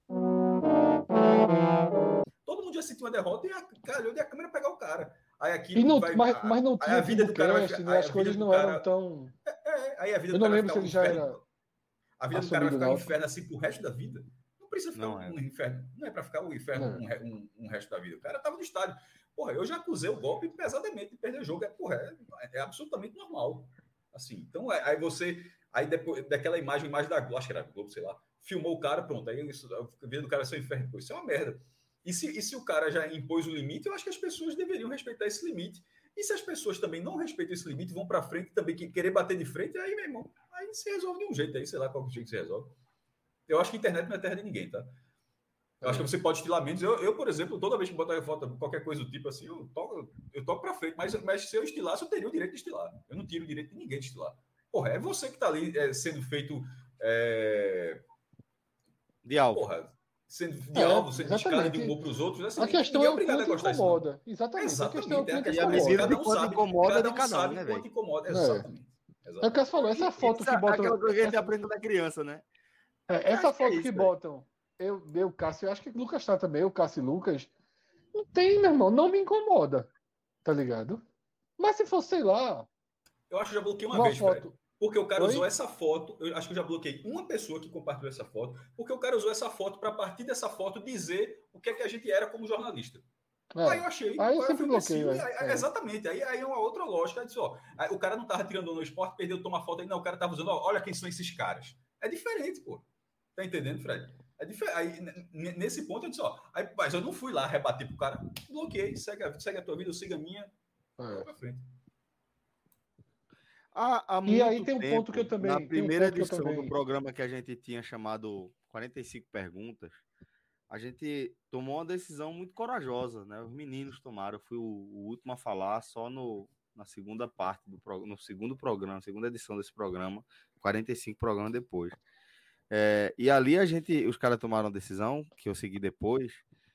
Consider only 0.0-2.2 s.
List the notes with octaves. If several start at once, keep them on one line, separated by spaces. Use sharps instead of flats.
F#3 B3
F#2 D3 A#3 D4 D#4
E3 F#3 G3 A3
E3 F3
D#3 E3 G3 D4 G#4 D5